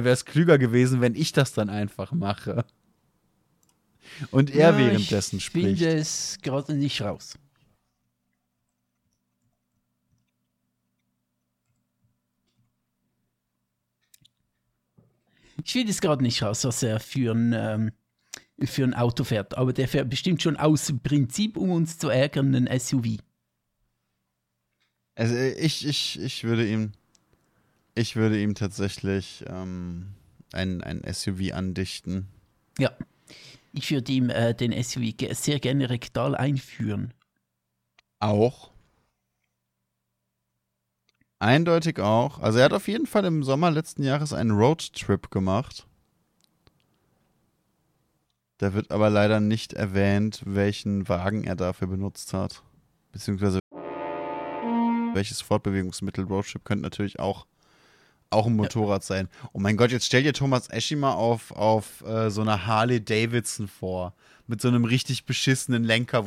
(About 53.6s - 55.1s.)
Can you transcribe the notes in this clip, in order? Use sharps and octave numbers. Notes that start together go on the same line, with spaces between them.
E2 C#3 F3 D4
A#3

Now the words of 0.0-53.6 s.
wäre es klüger gewesen, wenn ich das dann einfach mache. Und er Ja, währenddessen ich spricht. finde es gerade nicht raus. Ich finde es gerade nicht raus, was er für ein, ähm, für ein Auto fährt. Aber der fährt bestimmt schon aus Prinzip, um uns zu ärgern, ein SUV. Also ich, ich, ich würde ihm, ich würde ihm tatsächlich ähm, ein, ein SUV andichten. Ja. Ich würde ihm äh, den SUV sehr gerne rektal einführen. Auch. Eindeutig auch. Also er hat auf jeden Fall im Sommer letzten Jahres einen Roadtrip gemacht. Da wird aber leider nicht erwähnt, welchen Wagen er dafür benutzt hat. Beziehungsweise